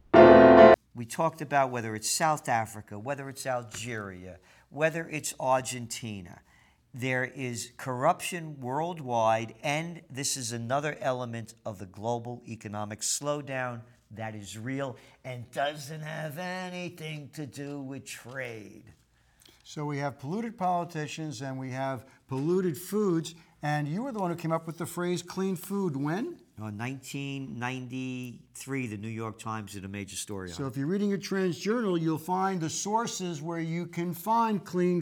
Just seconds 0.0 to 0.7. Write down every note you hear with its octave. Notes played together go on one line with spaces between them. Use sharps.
E2 B2 A3 C4 F4
A3 C4 F4